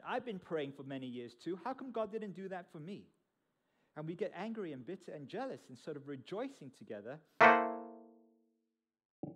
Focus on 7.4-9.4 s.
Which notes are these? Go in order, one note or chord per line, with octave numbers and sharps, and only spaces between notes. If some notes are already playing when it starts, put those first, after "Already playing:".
A3 A#3 E4 B4 C5 F#5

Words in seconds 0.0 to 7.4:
I've been praying for many years too. How come God didn't do that for me? And we get angry and bitter and jealous instead of rejoicing together